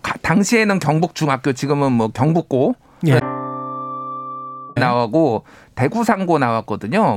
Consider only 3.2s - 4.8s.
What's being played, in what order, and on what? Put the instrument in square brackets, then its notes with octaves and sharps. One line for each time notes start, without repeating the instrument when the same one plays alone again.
[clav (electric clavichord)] C3 C4 D4 [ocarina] D6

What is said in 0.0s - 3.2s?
당시에는 경북 중학교 지금은 뭐 경북고 예.